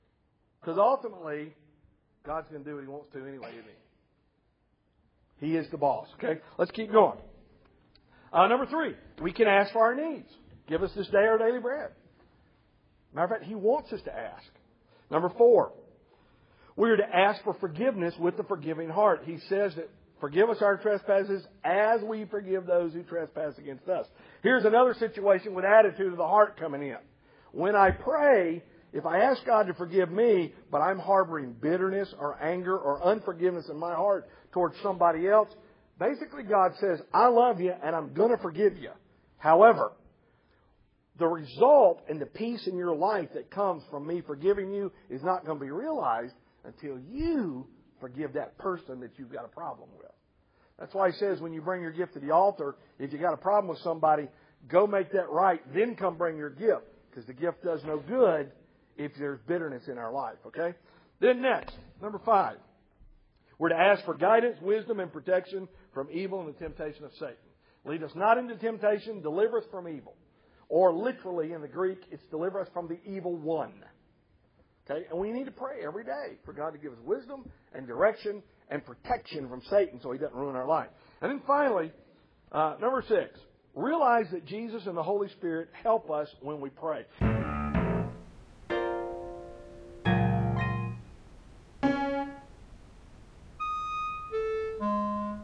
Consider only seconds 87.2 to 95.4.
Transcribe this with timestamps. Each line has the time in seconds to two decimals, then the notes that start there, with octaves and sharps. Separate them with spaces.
87.21 B1 A2 A3
87.39 D2
87.74 D#1 A#1
88.70 C4 F4 A#4 C5 D5
90.05 C#2 A#2 F#3 G#5 A#6
90.56 C6 A#6 D#7
91.83 C#4
93.60 D#6
94.32 A4
94.81 G#3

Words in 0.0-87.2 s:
Because ultimately, God's going to do what He wants to anyway, isn't He? He is the boss. Okay? Let's keep going. Uh, number three, we can ask for our needs. Give us this day our daily bread. Matter of fact, He wants us to ask. Number four, we are to ask for forgiveness with the forgiving heart. He says that forgive us our trespasses as we forgive those who trespass against us. Here's another situation with attitude of the heart coming in. When I pray, if I ask God to forgive me, but I'm harboring bitterness or anger or unforgiveness in my heart towards somebody else, basically God says, I love you and I'm going to forgive you. However, the result and the peace in your life that comes from me forgiving you is not going to be realized until you forgive that person that you've got a problem with. That's why he says when you bring your gift to the altar, if you got a problem with somebody, go make that right, then come bring your gift. Because the gift does no good if there's bitterness in our life, okay? Then next, number five. We're to ask for guidance, wisdom, and protection from evil and the temptation of Satan. Lead us not into temptation, deliver us from evil. Or literally in the Greek, it's deliver us from the evil one. Okay? And we need to pray every day for God to give us wisdom and direction and protection from Satan so he doesn't ruin our life. And then finally, uh, number six, realize that Jesus and the Holy Spirit help us when we pray.